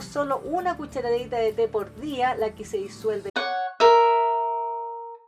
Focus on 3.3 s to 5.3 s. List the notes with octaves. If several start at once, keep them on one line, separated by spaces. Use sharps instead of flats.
C#5 F#5
A#4 E5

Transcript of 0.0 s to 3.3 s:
solo una cucharadita de té por día, la que se disuelve